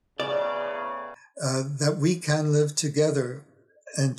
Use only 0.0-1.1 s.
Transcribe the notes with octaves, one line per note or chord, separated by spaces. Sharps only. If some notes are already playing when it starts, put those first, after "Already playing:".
E2 A2 C#3 D5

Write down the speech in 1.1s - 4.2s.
uh, that we can live together and